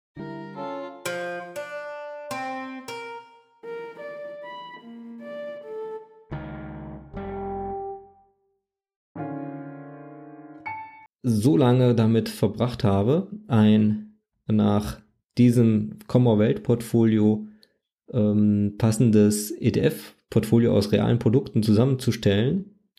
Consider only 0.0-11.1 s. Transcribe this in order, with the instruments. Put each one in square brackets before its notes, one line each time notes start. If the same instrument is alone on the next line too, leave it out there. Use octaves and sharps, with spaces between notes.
[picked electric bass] D3 G3 [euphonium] E4 [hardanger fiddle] A#4
[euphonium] C#4 [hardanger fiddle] F4 [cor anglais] A4
[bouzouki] F3
D4
C4
A#4
[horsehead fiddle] A#4
D5
B5
A#3
D5
A4
[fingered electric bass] C#2 D#3
[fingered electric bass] F1 G3 [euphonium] G4
[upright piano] D3 D#3 C#4 F4
A5 C#7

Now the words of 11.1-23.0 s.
so lange damit verbracht habe, ein nach diesem Commonwealth-Portfolio ähm, passendes ETF-Portfolio aus realen Produkten zusammenzustellen,